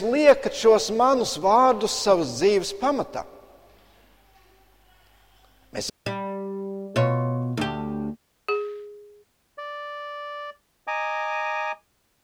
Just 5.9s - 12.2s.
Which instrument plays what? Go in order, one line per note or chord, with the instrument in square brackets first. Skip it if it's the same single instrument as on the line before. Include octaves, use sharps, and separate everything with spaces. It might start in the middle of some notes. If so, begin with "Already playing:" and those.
[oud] G3
B2 F4 C#5
D2 G4
[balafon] G#4
[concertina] D5
D#5 G#5 A#5 D6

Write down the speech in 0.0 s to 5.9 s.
liekat šos manus vārdus savas dzīves pamatā, mēs